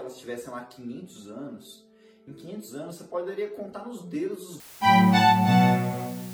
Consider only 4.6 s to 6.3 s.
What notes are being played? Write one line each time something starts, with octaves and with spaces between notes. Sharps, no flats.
A2 F#3 G5 B5
F#5 A5
B2 F#3 F#5 A5